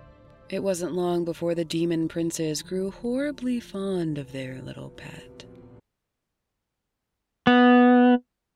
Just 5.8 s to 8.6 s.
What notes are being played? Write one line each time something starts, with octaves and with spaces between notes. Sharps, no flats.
B3